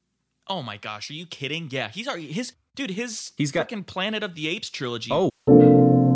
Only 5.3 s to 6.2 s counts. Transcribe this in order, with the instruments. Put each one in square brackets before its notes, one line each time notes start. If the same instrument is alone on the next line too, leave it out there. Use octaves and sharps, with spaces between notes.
[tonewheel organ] C3 C4 [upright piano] F3 A#3 D4 A4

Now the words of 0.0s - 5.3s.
oh my gosh, are you kidding? Yeah, he's already his dude. His He's got- fucking Planet of the Apes trilogy Oh.